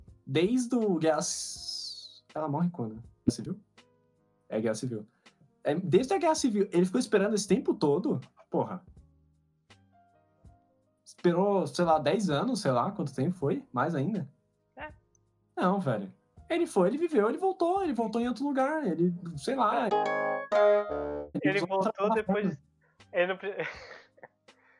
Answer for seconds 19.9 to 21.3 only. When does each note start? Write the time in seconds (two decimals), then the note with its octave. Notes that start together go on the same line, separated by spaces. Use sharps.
19.91 D#3 G#3 C4 G#4
20.06 C#5
20.52 G#3 D#5 F5
20.89 D2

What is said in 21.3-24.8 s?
Ele outra voltou depois. Ele não.